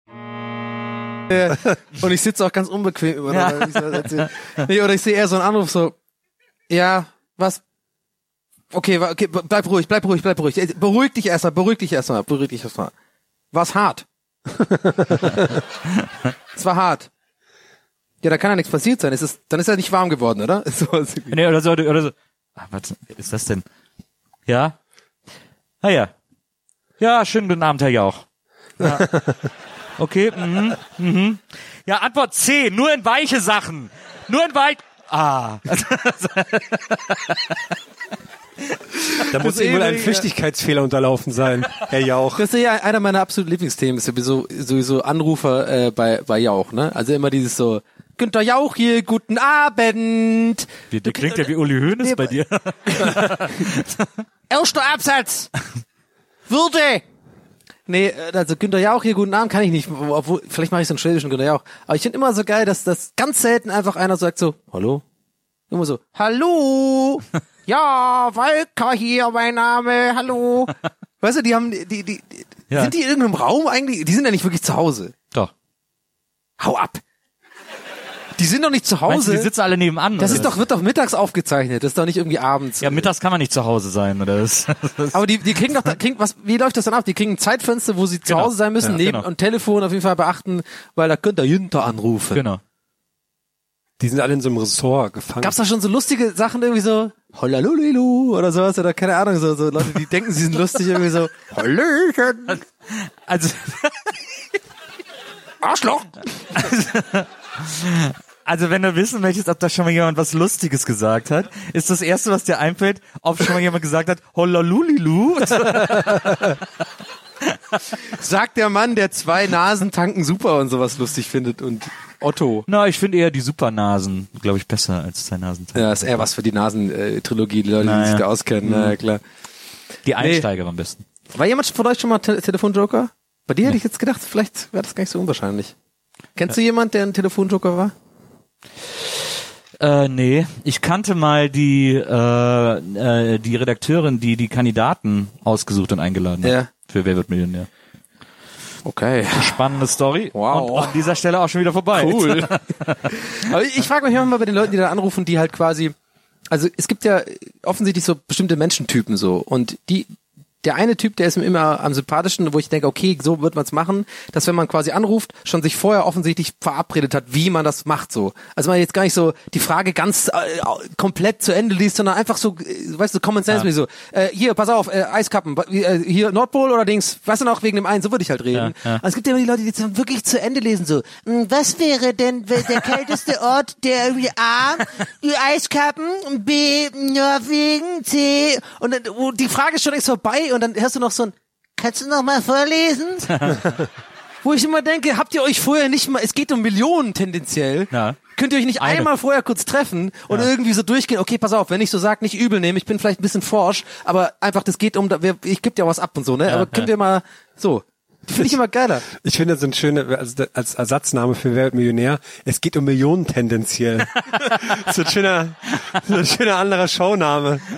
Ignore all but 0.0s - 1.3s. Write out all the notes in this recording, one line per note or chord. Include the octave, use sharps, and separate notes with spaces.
A#2 G#3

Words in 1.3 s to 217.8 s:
Ja. Und ich sitze auch ganz unbequem über Ja. nee, Oder ich sehe eher so einen Anruf so, ja, was? Okay, okay, bleib ruhig, bleib ruhig, bleib ruhig. Äh, Beruhig dich erstmal, beruhig dich erstmal, beruhig dich erstmal. War's hart? es war hart. Ja, da kann ja nichts passiert sein. Es ist, dann ist er nicht warm geworden, oder? So, Nee, oder so, oder so. Ah, was ist das denn? Ja? Ah ja. Ja, schönen guten Abend, Herr Jauch. Ja. Okay, mhm, mhm. Ja, Antwort C, nur in weiche Sachen. Nur in weich... Ah. Da muss ihm wohl ein Flüchtigkeitsfehler unterlaufen sein, Herr Jauch. Das ist ja einer meiner absoluten Lieblingsthemen, ist sowieso, sowieso Anrufer äh, bei, bei Jauch, ne? Also immer dieses so, Günther Jauch hier, guten Abend. Der, der klingt ja wie Uli Hoeneß Nee, bei dir. Erster Absatz. Würde Nee, äh, also Günther Jauch hier, guten Abend, kann ich nicht. Obwohl, vielleicht mache ich so einen schwedischen Günther Jauch. Aber ich finde immer so geil, dass das ganz selten einfach einer sagt so, hallo? Immer so, hallo? Ja, Walker hier, mein Name, hallo. Weißt du, die haben, die, die, die Ja. sind die in irgendeinem Raum eigentlich? Die sind ja nicht wirklich zu Hause. Doch. Hau ab. Die sind doch nicht zu Meinst du, Hause. die sitzen alle nebenan? das ist doch, wird doch mittags aufgezeichnet. Das ist doch nicht irgendwie abends. Ja, mittags kann man nicht zu Hause sein, oder? Das, das Aber die, die kriegen doch, kriegen, was, wie läuft das dann ab? Die kriegen ein Zeitfenster, wo sie zu Genau. Hause sein müssen, Ja, neben genau. und Telefon auf jeden Fall beachten, weil da könnt ihr Jünter anrufen. genau. Die sind alle in so einem Ressort gefangen. Gab's da schon so lustige Sachen irgendwie so, Hollalulilu oder sowas oder keine Ahnung, so, so Leute, die denken, sie sind lustig irgendwie so, Hallöchen, Also, Arschloch. also wenn du wissen möchtest, ob da schon mal jemand was Lustiges gesagt hat, ist das erste, was dir einfällt, ob schon mal jemand gesagt hat, Hollalulilu. Sagt der Mann, der zwei Nasen tanken super und sowas lustig findet und Otto. Na, ich finde eher die Supernasen, glaube ich, besser als zwei Nasen. Ja, ist eher was für die Nasen-Trilogie, die Leute, die Naja. sich da auskennen, na ja, klar. Die Einsteiger am besten. War jemand von euch schon mal Te Telefonjoker? Bei dir hätte ich jetzt gedacht, vielleicht wäre das gar nicht so unwahrscheinlich. Kennst du jemand, der ein Telefonjoker war? Äh, nee, ich kannte mal die äh, äh, die Redakteurin, die die Kandidaten ausgesucht und eingeladen hat Ja. für Wer wird Millionär. Okay. Spannende Story. Wow. Und an dieser Stelle auch schon wieder vorbei. Cool. Aber ich frage mich immer bei den Leuten, die da anrufen, die halt quasi, also es gibt ja offensichtlich so bestimmte Menschentypen so und die der eine Typ, der ist mir immer am sympathischsten, wo ich denke, okay, so wird man es machen, dass wenn man quasi anruft, schon sich vorher offensichtlich verabredet hat, wie man das macht so. Also man jetzt gar nicht so die Frage ganz äh, komplett zu Ende liest, sondern einfach so, äh, weißt du, Common Sense, Ja. wie so, äh, hier, pass auf, äh, Eiskappen, äh, hier Nordpol oder Dings, weißt du noch, wegen dem einen, so würde ich halt reden. Ja, ja. Aber es gibt ja immer die Leute, die dann wirklich zu Ende lesen, so, "Hm, was wäre denn der kälteste Ort, der irgendwie A, die Eiskappen, B, Norwegen, C, und dann, wo die Frage ist schon längst vorbei und dann hörst du noch so ein, kannst du noch mal vorlesen? Wo ich immer denke, habt ihr euch vorher nicht mal, es geht um Millionen tendenziell. Ja. Könnt ihr euch nicht Eine. einmal vorher kurz treffen und irgendwie so durchgehen, okay, pass auf, wenn ich so sag, nicht übel nehmen, ich bin vielleicht ein bisschen forsch, aber einfach, das geht um, ich geb dir was ab und so, ne? aber können wir mal, so. Finde ich immer geiler. Ich finde das ein schöner, also als Ersatzname für Wer wird Millionär. Es geht um Millionen tendenziell. so ein schöner, so ein schöner anderer Showname.